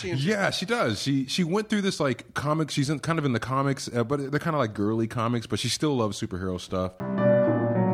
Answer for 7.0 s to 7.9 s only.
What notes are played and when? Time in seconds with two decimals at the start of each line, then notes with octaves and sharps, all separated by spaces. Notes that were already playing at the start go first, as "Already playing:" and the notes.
Already playing: C2
7.18 B2 D5
7.47 A#2
7.75 F#3